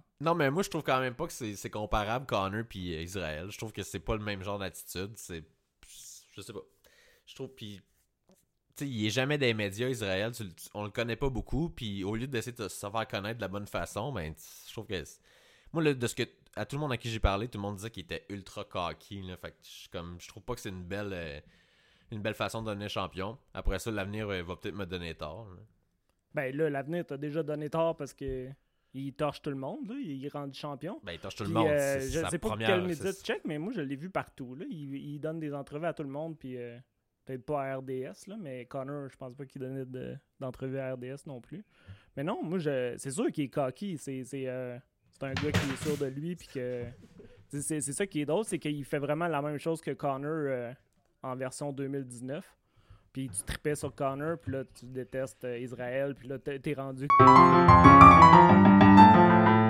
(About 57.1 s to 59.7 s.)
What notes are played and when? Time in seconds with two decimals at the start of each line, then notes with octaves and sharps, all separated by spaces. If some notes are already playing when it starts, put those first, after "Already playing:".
Already playing: C#6
57.19 C3
57.27 B5
57.36 F3 C6
57.53 F3
57.68 F2 C6
57.84 C#3 C#6
58.01 F2 D6
58.11 C#6
58.17 E3
58.22 B5
58.33 F3 A#5
58.49 G2
58.65 G2
58.81 G2
58.97 A2 A5
59.14 F3
59.30 A2
59.46 A2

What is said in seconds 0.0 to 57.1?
Non, mais moi, je trouve quand même pas que c'est comparable, Connor puis Israël. Je trouve que c'est pas le même genre d'attitude, c'est, je sais pas. Je trouve, puis, tu sais, il est jamais des médias, Israël, tu on le connaît pas beaucoup, puis au lieu d'essayer de se faire connaître de la bonne façon, ben, je trouve que, moi, là, de ce que, à tout le monde à qui j'ai parlé, tout le monde disait qu'il était ultra cocky, là, fait que, je, comme, je trouve pas que c'est une belle, euh, une belle façon de devenir champion. Après ça, l'avenir euh, va peut-être me donner tort. là. Ben là, l'avenir t'a déjà donné tort parce que il torche tout le monde, là. Il est rendu champion. Ben, il touche tout le monde. euh, je sa sais pas première- quel média tu check, mais moi je l'ai vu partout. Là. Il, il donne des entrevues à tout le monde, puis euh, peut-être pas à RDS, là, mais Connor, je pense pas qu'il donnait de- d'entrevues à RDS non plus. Mais non, moi je, c'est sûr qu'il est cocky. C'est, euh, un gars qui est sûr de lui, c'est, ça qui est drôle, c'est qu'il fait vraiment la même chose que Connor euh, en version 2019. Puis tu tripais sur Connor, puis là tu détestes euh, Israël, puis là t'es rendu